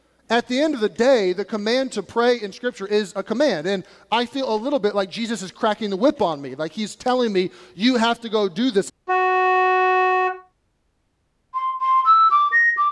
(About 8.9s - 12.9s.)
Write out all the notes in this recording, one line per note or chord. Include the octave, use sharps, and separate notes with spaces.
F#4
C6
C6
E6
D6
A#6
D6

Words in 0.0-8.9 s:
At the end of the day, the command to pray in Scripture is a command. And I feel a little bit like Jesus is cracking the whip on me. Like he's telling me, you have to go do this.